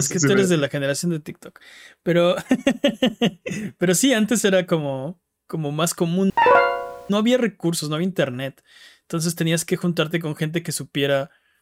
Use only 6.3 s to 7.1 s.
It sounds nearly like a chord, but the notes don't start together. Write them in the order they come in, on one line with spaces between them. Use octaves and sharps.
A#5 A5 B4 C#5 F5